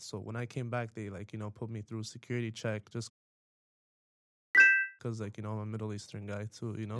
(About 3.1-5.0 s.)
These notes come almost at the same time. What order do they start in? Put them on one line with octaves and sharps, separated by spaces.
B6 G6 E7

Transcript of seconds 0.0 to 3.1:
So when I came back, they like you know put me through security check just